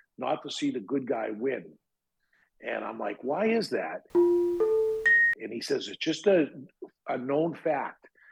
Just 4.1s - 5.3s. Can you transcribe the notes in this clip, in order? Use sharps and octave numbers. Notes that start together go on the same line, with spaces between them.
F4
A4
A#6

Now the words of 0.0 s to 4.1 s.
not to see the good guy win. And I'm like, why is that?